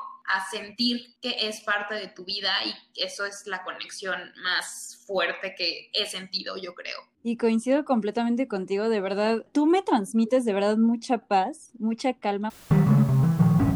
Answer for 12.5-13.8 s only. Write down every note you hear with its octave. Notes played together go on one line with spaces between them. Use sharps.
D#3 F#3 G3
C#3 G#3 A3
C3
E3
A#2 D#3 F3
D#1 A1 G2 C#4